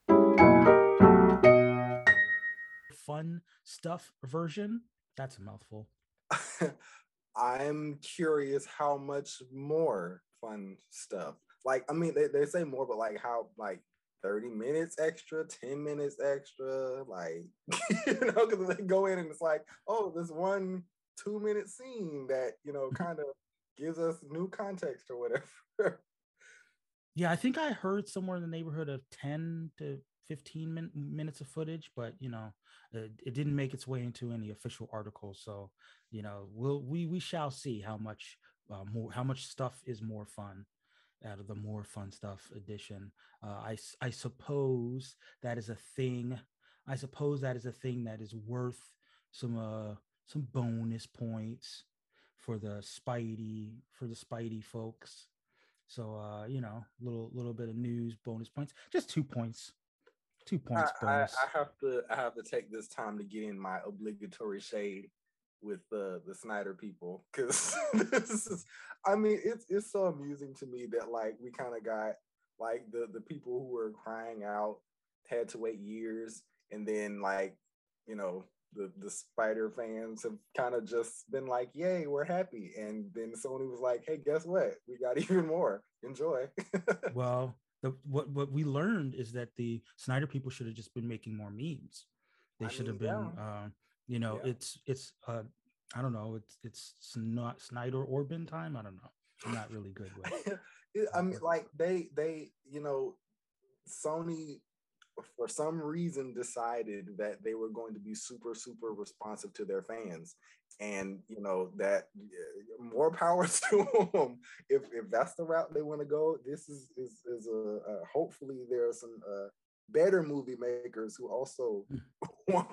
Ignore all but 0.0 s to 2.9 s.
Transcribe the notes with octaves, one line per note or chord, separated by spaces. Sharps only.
G3 G#3 C#4 E4
F#1 B2 E4 G#5 C#7
G4 A#4 D#5
B1 G3 A3 F#4
B2 D#5 C#7
A#6